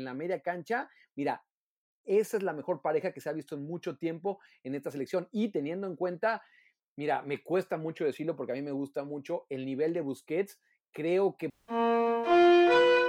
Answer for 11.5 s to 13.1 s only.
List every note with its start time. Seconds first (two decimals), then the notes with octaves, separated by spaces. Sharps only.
11.70 A#3
12.26 F4
12.69 B4